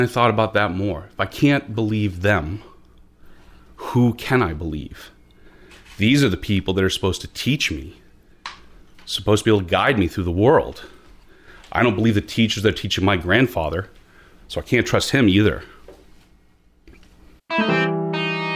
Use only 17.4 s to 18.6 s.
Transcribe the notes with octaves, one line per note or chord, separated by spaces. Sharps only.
E4
A3 D#4
E3 G3 C4
D#4